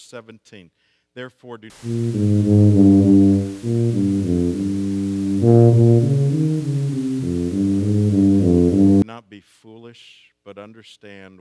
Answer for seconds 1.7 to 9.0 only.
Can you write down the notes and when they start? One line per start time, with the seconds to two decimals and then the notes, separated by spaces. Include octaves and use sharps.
1.84 A#2
2.14 G#2
2.43 G#2
2.73 G2
3.03 G2
3.63 A#2
3.93 G2
4.23 F2
4.53 G2
5.42 A#2
5.72 A#2
6.02 C#3
6.32 D#3
6.62 C#3
6.92 C3
7.22 F2
7.52 G2
7.81 G#2
8.11 G2
8.41 F2
8.71 G2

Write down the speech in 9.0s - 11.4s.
not be foolish, but understand